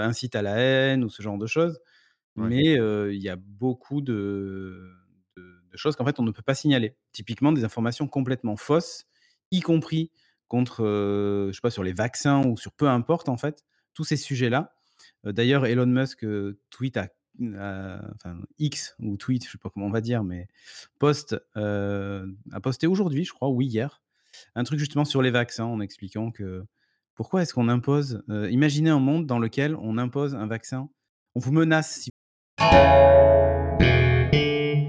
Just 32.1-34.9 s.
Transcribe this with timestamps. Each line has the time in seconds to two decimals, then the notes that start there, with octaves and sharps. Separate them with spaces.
32.58 E3 A3 G#5
32.72 E2 C#3
33.80 E2 B2
34.32 D3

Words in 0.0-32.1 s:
incite à la haine ou ce genre de choses. Ouais. mais il y a beaucoup de de de choses qu'en fait on ne peut pas signaler. Typiquement des informations complètement fausses, y compris contre, je sais pas sur les vaccins ou sur peu importe en fait, tous ces sujets-là. D'ailleurs Elon Musk, heu, tweet à enfin X ou tweet, je sais pas comment on va dire, mais poste, heu, a posté aujourd'hui je crois ou hier, un truc justement sur les vaccins en expliquant que pourquoi est-ce qu'on impose, heu, imaginez un monde dans lequel on impose un vaccin, on vous menace si